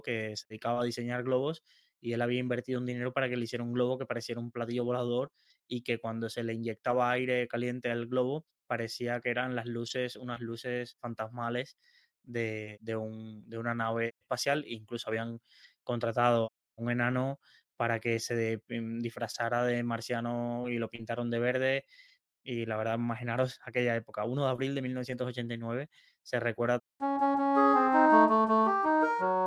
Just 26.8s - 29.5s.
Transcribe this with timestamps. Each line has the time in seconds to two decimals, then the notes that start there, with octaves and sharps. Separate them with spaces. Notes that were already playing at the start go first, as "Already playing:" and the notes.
27.01 C#4
27.20 C#4
27.38 C#4
27.56 G#4
27.74 C4
27.93 D#4
28.11 A3
28.29 A3
28.48 A3
28.66 G4
28.84 D#4
29.02 A#4
29.20 F#3